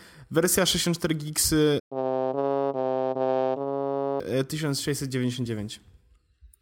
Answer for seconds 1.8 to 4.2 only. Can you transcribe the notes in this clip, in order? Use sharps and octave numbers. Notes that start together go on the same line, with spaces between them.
C3
C#3
C3
C3
C#3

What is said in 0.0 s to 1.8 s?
wersja 64 gigs